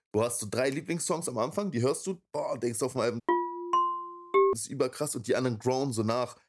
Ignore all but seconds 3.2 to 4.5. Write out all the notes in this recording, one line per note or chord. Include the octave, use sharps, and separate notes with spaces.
F4
C6
G4